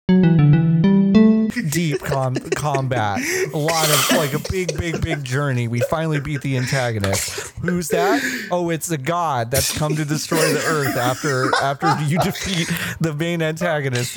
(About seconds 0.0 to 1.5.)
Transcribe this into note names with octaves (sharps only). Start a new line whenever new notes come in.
F#3
E3
D3
E3
G3
A3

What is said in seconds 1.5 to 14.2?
deep com- combat. A lot of like a big, big, big journey. We finally beat the antagonist. Who's that? Oh, it's a god that's come to destroy the Earth after after you defeat the main antagonist.